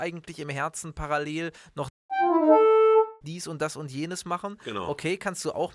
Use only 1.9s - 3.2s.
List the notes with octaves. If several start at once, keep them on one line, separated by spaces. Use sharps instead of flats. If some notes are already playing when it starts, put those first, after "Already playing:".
G5
F4
E4
D#4
A4